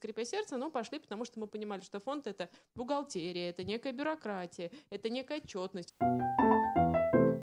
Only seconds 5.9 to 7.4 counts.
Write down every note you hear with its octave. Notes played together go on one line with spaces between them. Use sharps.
B2 F5
G5
A3 C4 A5
A5
G5
E2 F5
E5
C3 E3 A3 C5